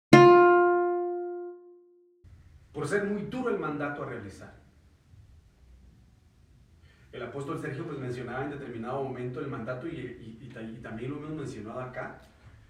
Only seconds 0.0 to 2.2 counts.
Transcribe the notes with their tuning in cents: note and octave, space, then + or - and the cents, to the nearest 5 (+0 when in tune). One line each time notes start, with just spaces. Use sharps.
F4 +15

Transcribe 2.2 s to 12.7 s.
por ser muy duro el mandato a realizar. El apóstol Sergio pues mencionaba en determinado momento el mandato y, y también lo hemos mencionado acá,